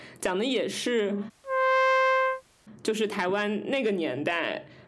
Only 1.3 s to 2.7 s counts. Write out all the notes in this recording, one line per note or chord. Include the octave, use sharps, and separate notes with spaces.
C5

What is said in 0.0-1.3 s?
讲的也是